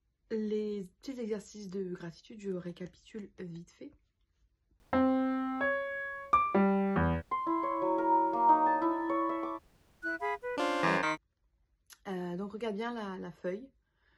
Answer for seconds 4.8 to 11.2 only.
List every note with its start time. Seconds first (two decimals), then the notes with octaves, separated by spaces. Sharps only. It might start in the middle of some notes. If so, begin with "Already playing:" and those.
4.93 C4
5.61 C#5
6.33 D6
6.54 G3
6.96 E2
7.31 C6
7.47 E4
7.63 C#5
7.82 F#3
7.98 A#4
8.33 A#3
8.49 D#4
8.66 A5
8.82 E4
9.09 C#5
9.29 E5
9.43 D6
10.03 E4 F#6
10.20 G#4 F5 B5
10.41 B4
10.58 C#4 D4 F4 C5
10.83 F#2 E3 G3
11.03 D#3 D#5 C6 B6